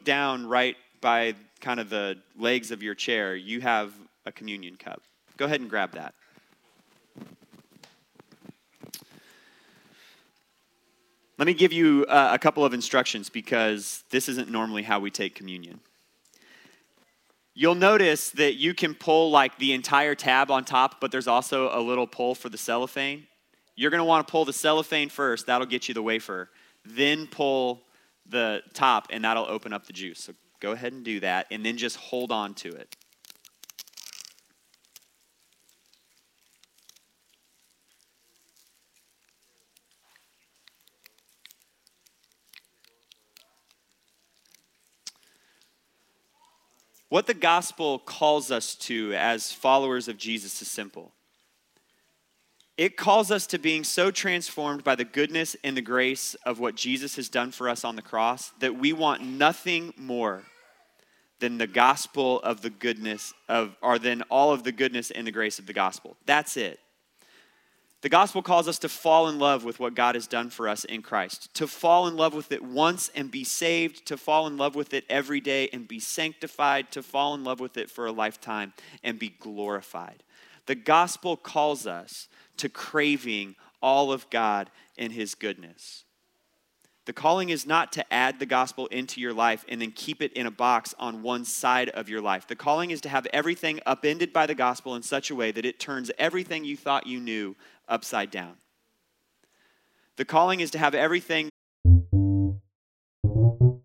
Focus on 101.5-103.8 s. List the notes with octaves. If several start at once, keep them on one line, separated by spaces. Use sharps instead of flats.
F2
G2
G#2
A2
A#2
B2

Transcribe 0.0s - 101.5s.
down right by kind of the legs of your chair, you have a communion cup. Go ahead and grab that. Let me give you uh, a couple of instructions because this isn't normally how we take communion. You'll notice that you can pull like the entire tab on top, but there's also a little pull for the cellophane. You're going to want to pull the cellophane first. That'll get you the wafer. Then pull the top, and that'll open up the juice. So go ahead and do that, and then just hold on to it. What the gospel calls us to as followers of Jesus is simple it calls us to being so transformed by the goodness and the grace of what Jesus has done for us on the cross that we want nothing more than the gospel of the goodness of, or than all of the goodness and the grace of the gospel. That's it. The gospel calls us to fall in love with what God has done for us in Christ, to fall in love with it once and be saved, to fall in love with it every day and be sanctified, to fall in love with it for a lifetime and be glorified. The gospel calls us to craving all of God and His goodness. The calling is not to add the gospel into your life and then keep it in a box on one side of your life. The calling is to have everything upended by the gospel in such a way that it turns everything you thought you knew upside down. The calling is to have everything